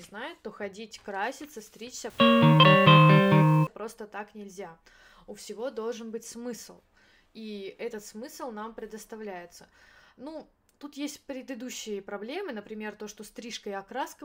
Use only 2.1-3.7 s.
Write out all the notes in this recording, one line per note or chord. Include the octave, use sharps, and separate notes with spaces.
A#3 C#5
D#3
C5
G3 C#5
D#3 C5
G3
D#3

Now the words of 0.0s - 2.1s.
знает, то ходить краситься, стричься